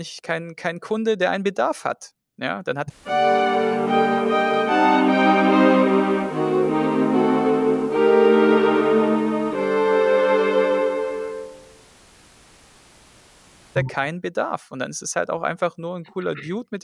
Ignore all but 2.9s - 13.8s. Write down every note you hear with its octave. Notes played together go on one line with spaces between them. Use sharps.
D3 G3 A#3 D5 F#5
D#5 G5
D#5 G5
G3 C4 D#4 F#5 A5
D#5 G5
C5 D#5
D#4 G4
D#3 A3 C4 F#4
D#4 G4
F#4 A4
D3 A3 D#4 G4 A#4
G3 D4 A4 C5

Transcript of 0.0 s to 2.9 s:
nicht kein, kein Kunde, der einen Bedarf hat. Ja, dann hat